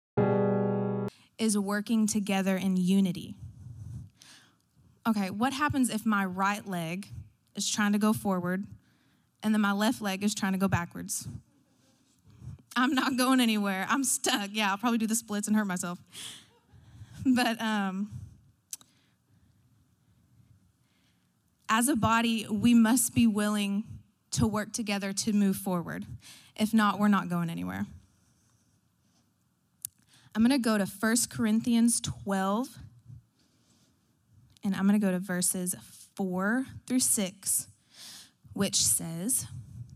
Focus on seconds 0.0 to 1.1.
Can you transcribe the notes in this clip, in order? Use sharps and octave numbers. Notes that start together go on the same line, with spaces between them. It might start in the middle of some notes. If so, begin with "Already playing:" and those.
B2 G3 G#4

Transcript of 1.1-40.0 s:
is working together in unity. Okay, what happens if my right leg is trying to go forward and then my left leg is trying to go backwards? I'm not going anywhere. I'm stuck. Yeah, I'll probably do the splits and hurt myself. But um, as a body, we must be willing to work together to move forward. If not, we're not going anywhere. I'm going to go to 1 Corinthians 12, and I'm going to go to verses 4 through 6, which says,